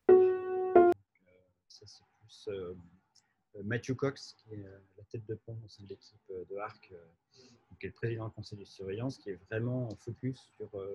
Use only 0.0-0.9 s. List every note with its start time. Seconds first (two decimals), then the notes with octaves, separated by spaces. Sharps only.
0.09 F#4
0.75 F4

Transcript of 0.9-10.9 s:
Euh, ça, c'est plus euh, Matthew Cox, qui est euh, la tête de pont au sein de l'équipe de ARC, qui est le président du conseil de surveillance, qui est vraiment en focus sur,